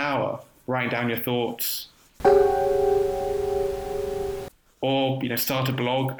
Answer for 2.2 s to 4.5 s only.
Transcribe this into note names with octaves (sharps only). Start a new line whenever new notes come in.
G4 G#4 C#5 F#5 G5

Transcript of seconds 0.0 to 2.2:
hour writing down your thoughts,